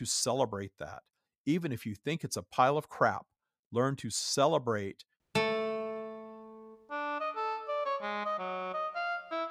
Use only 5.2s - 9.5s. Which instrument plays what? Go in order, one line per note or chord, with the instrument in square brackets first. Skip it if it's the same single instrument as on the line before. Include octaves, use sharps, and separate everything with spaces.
[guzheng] A3
[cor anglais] D4
D#5
A4
D5
C#5
G#3
D#5
F#3
D#5
F5
E4